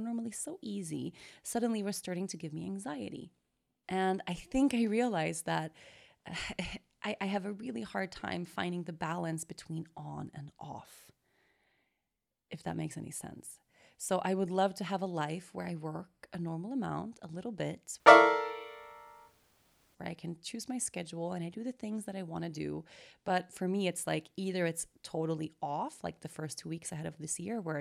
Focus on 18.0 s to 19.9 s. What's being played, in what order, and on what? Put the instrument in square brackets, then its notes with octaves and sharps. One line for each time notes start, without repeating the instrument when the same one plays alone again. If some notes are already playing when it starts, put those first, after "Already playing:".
[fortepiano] A4 A#4 D5 E5 F5 C#6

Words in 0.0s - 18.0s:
normally so easy, suddenly were starting to give me anxiety. And I think I realized that I, I have a really hard time finding the balance between on and off, if that makes any sense. So I would love to have a life where I work a normal amount, a little bit,